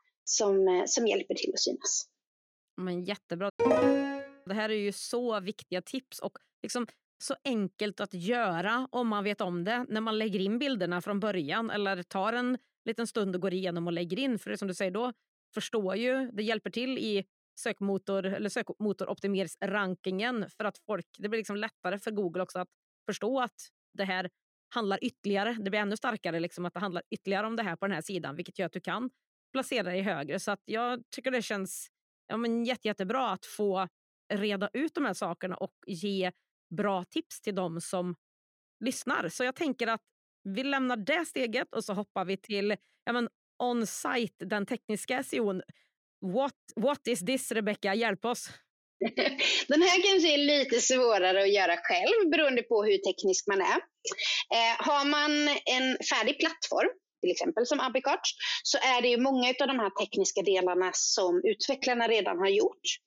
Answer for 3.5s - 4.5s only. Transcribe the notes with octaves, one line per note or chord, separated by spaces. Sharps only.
A#4
C4
D#5
B4
C#4